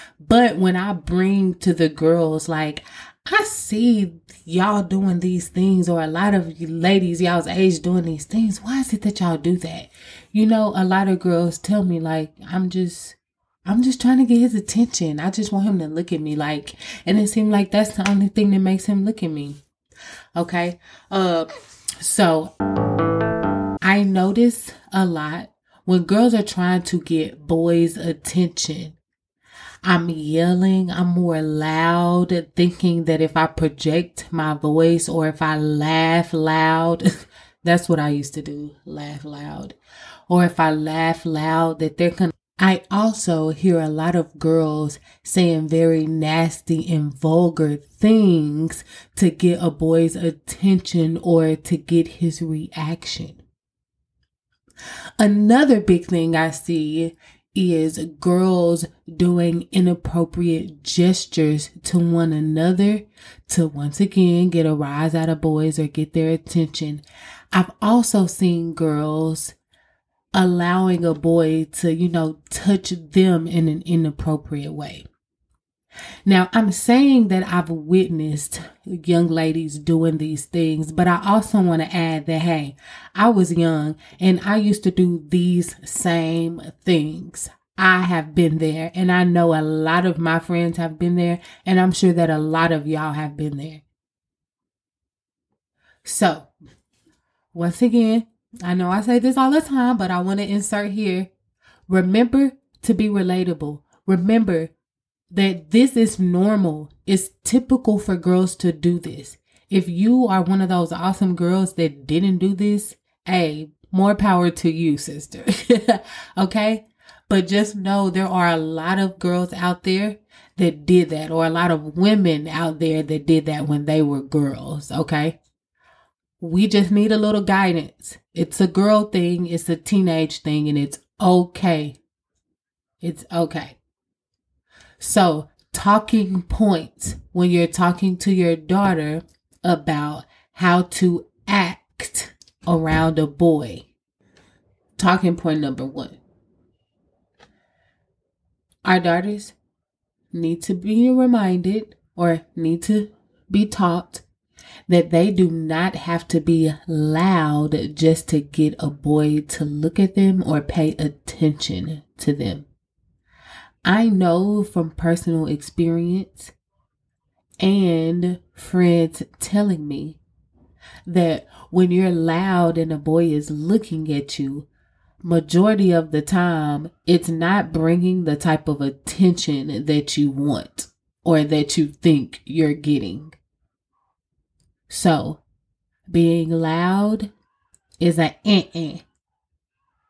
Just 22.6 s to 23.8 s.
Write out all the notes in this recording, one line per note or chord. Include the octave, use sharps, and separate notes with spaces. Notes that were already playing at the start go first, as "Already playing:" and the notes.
Already playing: G2 A3
A1
E3
A3
G2